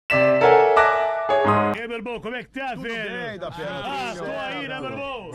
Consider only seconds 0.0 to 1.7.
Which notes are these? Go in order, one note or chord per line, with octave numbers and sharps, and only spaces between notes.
C3 D5 B6 E7
A4 A#4 C#5 E5 F#5 G#5
E5 G#5 A5 D6 F#6 A#6
G#4 C#5
G#2 G#3 C6 D#6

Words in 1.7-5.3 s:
E aí, meu irmão, como é que tá, Tudo velho? bem, da pena. Ah, tô aí, né, meu irmão?